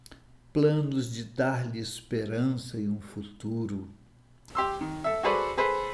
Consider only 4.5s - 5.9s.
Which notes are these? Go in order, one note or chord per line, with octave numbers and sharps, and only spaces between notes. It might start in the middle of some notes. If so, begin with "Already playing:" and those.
G4 C6 E6
D#3
A4 E5
F#4 G#4 A4 B4 C5 D5
G#4 A4 B4 C5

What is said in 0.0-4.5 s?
planos de dar-lhe esperança e um futuro.